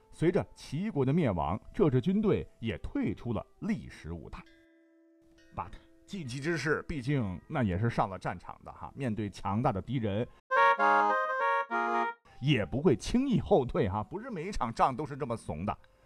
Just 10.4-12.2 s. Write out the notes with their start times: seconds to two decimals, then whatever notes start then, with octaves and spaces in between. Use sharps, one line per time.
10.51 C5
10.56 A#4 C#5
10.79 G#3 D#4 G#4 C#5 F5
11.09 C5 D#5
11.28 C5
11.39 A#4 C#5
11.70 A#3 F4 G#4 A#4
11.93 A#4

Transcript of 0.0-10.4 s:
随着齐国的灭亡，这支军队也退出了历史舞台。But 计期之士，毕竟那也是上了战场的哈，面对强大的敌人